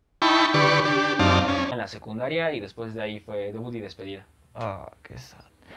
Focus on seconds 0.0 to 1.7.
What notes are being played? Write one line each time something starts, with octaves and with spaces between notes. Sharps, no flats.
D#4 E4 G5 A5 B5 C#6
D3 G4 B4 D5 C#6
D4 G4
F#2 C4 D#4 D5 F5 A5
C#4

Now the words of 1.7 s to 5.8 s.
en la secundaria y después de ahí fue debut y despedida. Ah, qué sad.